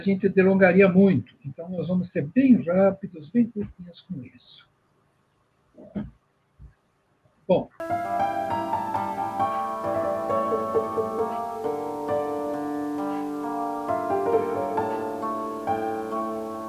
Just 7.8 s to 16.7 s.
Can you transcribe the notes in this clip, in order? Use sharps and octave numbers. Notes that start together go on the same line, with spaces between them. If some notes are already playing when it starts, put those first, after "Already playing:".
Already playing: E4 E5
F5
G3
G5
E4 A#5
A5
G3 A5
G5
A3 G5
E3 D5
E5
D5
A3 C#5
A4
G4 A4
A4
A#3 A4
D3 A#4
D3 D5
D3
G3
A#3
F4 E5
G4
A#4
A#3 A4
C#5
A2 A5
A3
A2 G5
A3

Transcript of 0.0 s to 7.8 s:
gente delongaria muito. Então, nós vamos ser bem rápidos, bem curtinhos com isso. Bom,